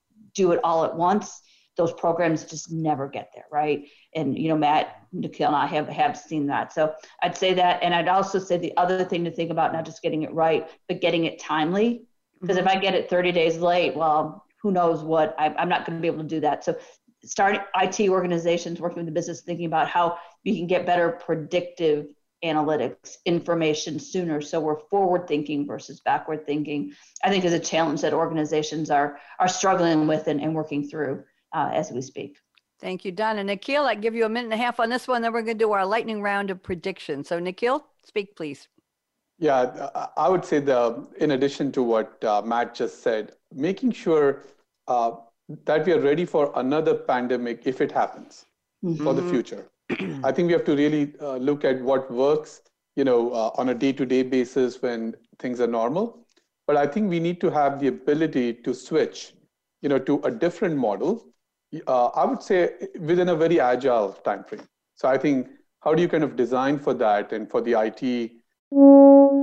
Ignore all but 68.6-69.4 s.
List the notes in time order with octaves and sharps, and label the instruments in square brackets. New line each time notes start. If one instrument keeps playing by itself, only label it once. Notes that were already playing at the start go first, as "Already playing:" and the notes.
[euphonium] C#4